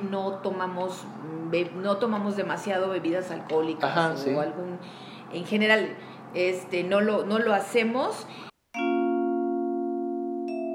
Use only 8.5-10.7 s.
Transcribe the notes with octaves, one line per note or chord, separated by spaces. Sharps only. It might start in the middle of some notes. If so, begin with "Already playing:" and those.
A#3 C#4 F4 F5
E5